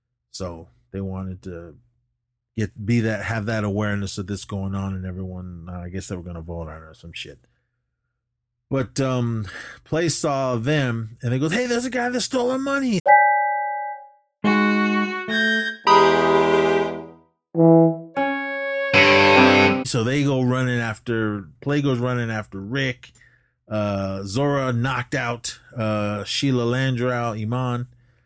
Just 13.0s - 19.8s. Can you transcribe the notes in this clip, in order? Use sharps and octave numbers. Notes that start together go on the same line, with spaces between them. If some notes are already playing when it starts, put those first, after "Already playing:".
C#5 D5 G5 G#5 G6 B6
G#3 D#4 F#4 G#4
A3 G6 G#6 A#6
E2 G#3 G4 A#5 B5 D#6
E3
C#4 C#5
G2 D3
C3 G3 D#5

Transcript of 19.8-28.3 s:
So they go running after Play goes running after Rick. Uh Zora knocked out uh Sheila Landreaux, Iman.